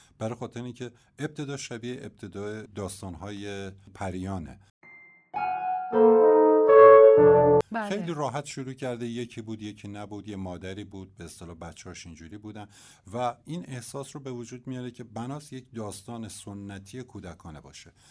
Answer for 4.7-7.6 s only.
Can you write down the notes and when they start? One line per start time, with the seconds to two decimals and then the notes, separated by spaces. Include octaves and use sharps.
4.83 C7
5.34 F#5 G#5 F6
5.92 A#3 A4 C5 B5
6.21 D#4
6.68 A4 C#5
7.17 F1 D4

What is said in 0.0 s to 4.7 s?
برای خاطر اینکه ابتدا شبیه ابتدای داستانهای پریانه.